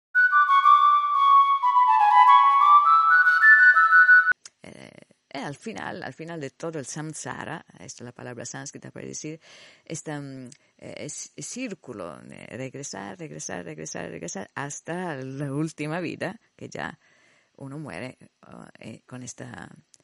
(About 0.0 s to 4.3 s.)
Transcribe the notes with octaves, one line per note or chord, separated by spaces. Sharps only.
F#6
D6
C#6
D6
C#6
B5
B5
A5
G#5
B5
C#6
D6
E6
F#6
F#6
A6
F#6
E6
F#6
F#6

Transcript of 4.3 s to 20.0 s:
eh, al final, al final de todo el samsara, esta es la palabra sánscrita para decir, este es, círculo, regresar, regresar, regresar, regresar, hasta la última vida, que ya uno muere uh, con esta